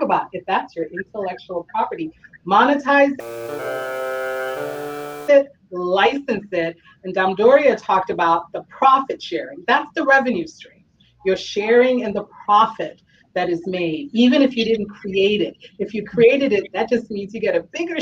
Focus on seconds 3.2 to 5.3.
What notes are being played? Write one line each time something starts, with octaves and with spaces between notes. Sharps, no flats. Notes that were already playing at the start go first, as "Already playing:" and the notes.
Already playing: A#2
D3
C3
D3